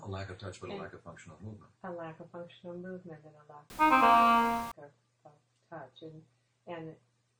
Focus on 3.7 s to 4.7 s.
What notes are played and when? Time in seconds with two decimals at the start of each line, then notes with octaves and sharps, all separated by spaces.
3.80 D#4
3.91 C4
4.02 A#3